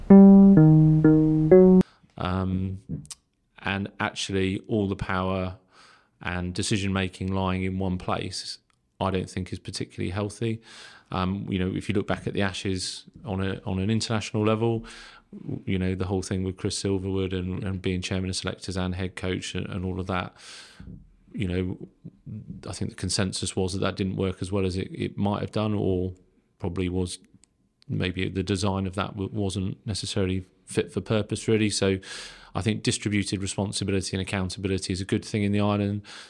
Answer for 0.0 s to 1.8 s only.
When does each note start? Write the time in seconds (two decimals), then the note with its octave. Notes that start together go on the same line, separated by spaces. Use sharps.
0.10 G3
0.57 D#3
1.04 D#3
1.51 F#3